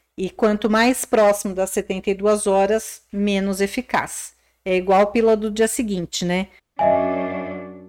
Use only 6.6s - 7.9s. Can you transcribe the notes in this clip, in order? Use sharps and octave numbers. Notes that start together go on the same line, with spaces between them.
F#2 D4 D#5 E5 G#5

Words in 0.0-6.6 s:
E quanto mais próximo das 72 horas, menos eficaz. É igual a pílula do dia seguinte, né?